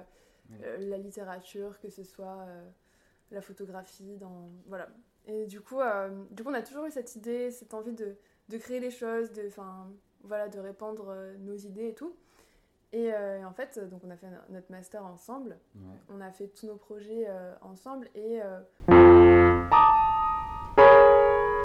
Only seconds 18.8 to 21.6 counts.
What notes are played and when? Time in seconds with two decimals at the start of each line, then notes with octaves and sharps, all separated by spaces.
18.88 F2 F3
19.72 A5 A#5 D6 D#6
20.78 G#4 A#4 C#5 B5